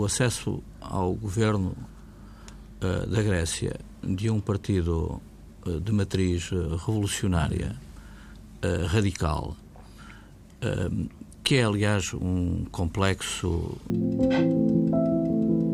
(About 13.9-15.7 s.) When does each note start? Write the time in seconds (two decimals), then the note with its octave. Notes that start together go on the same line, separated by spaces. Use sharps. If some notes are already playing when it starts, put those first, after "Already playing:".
Already playing: A2 F3 A3 C4
14.01 C4
14.19 C4
14.37 E3
14.56 A3
14.74 E3
14.92 C4 E5
15.12 E3
15.30 A3
15.49 E3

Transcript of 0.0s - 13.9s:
acesso ao governo eh, da Grécia de um partido de matriz revolucionária radical, que é aliás um complexo